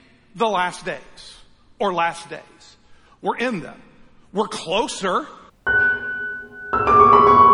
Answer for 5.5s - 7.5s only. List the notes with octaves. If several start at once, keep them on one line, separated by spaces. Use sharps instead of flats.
F#6
E6
D6
C#6
B5
C#6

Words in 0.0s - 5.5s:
the last days. or last days. We're in them. We're closer